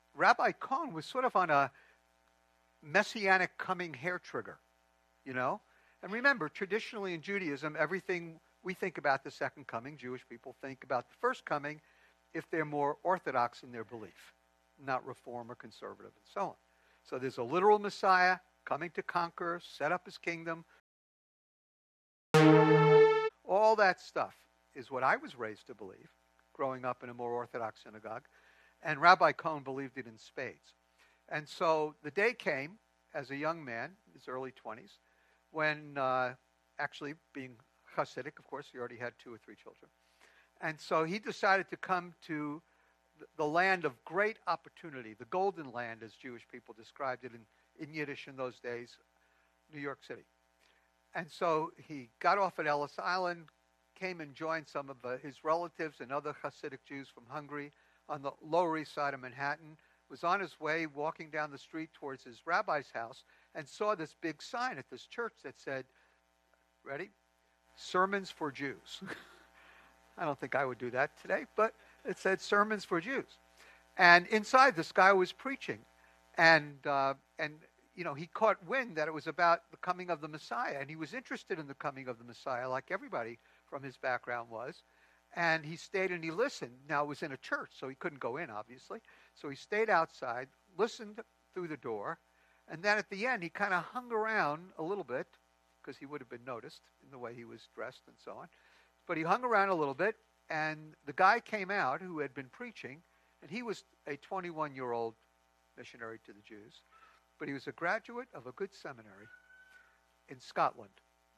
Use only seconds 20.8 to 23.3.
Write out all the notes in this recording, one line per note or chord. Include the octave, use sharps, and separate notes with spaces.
D#3 A4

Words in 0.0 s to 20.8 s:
Rabbi Cohn was sort of on a messianic coming hair trigger, you know? And remember, traditionally in Judaism, everything we think about the second coming, Jewish people think about the first coming if they're more orthodox in their belief, not reform or conservative and so on. So there's a literal Messiah coming to conquer, set up his kingdom,